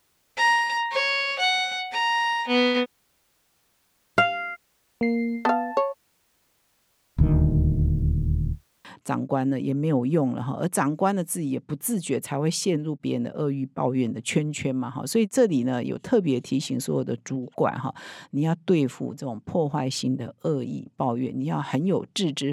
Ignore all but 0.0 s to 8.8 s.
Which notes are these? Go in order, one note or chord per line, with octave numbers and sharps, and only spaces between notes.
A#5
C#5
F#5
A#5
B3
F5
A#3 C7
B3 F5 A5
C#5
D#1 D2 D#3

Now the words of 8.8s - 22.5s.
长官呢，也没有用了哈。而长官呢自己也不自觉，才会陷入别人的恶意抱怨的圈圈嘛哈。所以这里呢有特别提醒。所有的主管哈，你要对付这种破坏性的恶意抱怨，你要很有自知。